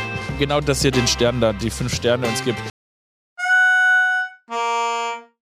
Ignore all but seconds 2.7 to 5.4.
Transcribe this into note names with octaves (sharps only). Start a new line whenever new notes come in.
F#5
A#3